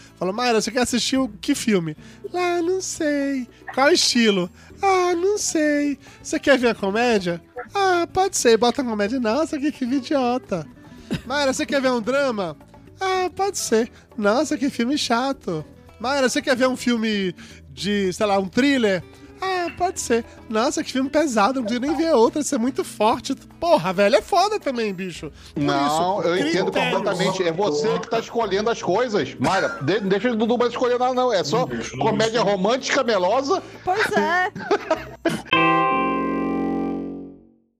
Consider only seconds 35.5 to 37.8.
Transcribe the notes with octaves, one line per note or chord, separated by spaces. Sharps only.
E3 G4 C5
F#1